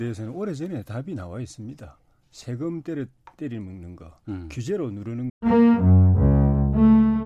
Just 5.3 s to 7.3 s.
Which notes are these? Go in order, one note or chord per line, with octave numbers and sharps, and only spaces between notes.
A#3
F#2
C#2
A3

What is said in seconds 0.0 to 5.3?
대해서는 오래전에 답이 나와 있습니다. 세금 때려 때리 먹는 거, 음. 규제로 누르는